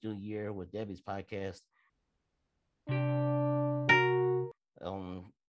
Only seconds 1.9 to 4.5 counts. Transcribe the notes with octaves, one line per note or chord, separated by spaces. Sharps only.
C3 D4 G4
F#4 A#4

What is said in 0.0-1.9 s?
new year with Debbie's podcast